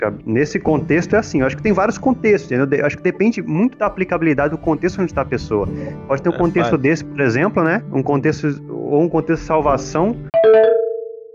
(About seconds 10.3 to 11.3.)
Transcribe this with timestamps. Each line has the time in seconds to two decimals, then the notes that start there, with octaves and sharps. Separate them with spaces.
10.34 E5
10.44 A4
10.54 E5
10.64 A#4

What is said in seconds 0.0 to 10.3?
Nesse contexto é assim, eu acho que tem vários contextos, entendeu? Eu acho que depende muito da aplicabilidade do contexto onde está a pessoa. Pode ter um é, contexto desse, por exemplo, né? Um contexto, ou um contexto de salvação,